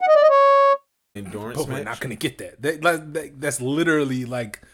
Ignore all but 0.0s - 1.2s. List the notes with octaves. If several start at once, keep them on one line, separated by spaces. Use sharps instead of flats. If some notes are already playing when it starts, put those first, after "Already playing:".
F#5
D#5
D5
D#5
C#5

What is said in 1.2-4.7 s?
endurance But we're match. not gonna get that. That, that. That's literally like